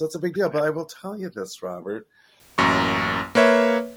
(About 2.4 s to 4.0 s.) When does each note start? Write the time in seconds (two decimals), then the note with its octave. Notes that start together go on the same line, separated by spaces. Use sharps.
2.58 A1 F#2 A#3 C#6
3.35 A#3 B4 C#5 E5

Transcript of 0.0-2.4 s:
So it's a big deal. But I will tell you this Robert.